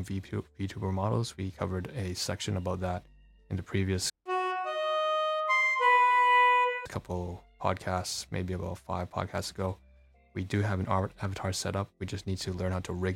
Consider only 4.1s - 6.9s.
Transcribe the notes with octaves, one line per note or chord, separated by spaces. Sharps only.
F#4
D#5
C6
B4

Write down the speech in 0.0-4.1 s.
VTuber models. We covered a section about that in the previous